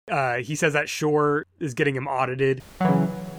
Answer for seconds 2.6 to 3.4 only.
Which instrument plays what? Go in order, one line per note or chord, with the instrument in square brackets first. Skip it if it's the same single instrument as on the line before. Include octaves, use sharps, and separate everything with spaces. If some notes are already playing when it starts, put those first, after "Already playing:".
[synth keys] F#3
E3
C#3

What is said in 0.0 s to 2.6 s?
Uh, he says that Shore is getting him audited.